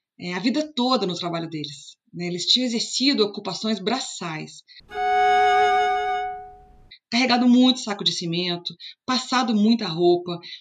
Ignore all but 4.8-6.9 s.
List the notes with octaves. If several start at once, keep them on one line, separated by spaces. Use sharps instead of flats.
G#4 F#5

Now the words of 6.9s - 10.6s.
carregado muito saco de cimento, passado muita roupa,